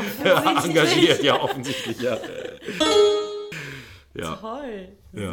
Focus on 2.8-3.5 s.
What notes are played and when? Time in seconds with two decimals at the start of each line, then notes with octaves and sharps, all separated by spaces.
2.81 D#4
2.86 A4
2.91 G#4